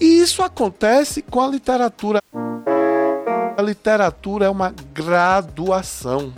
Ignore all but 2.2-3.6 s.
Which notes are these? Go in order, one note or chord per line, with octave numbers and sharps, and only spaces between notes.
A#2 A#3 D4
C#3 C#4 E4
F#3 A3 A#3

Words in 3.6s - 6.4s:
A literatura é uma graduação.